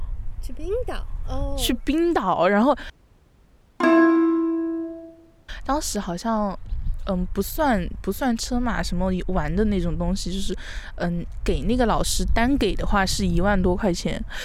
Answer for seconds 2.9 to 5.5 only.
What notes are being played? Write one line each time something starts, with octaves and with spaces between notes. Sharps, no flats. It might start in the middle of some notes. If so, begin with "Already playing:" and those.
E4 F4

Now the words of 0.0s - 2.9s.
去冰岛哦，去冰岛，然后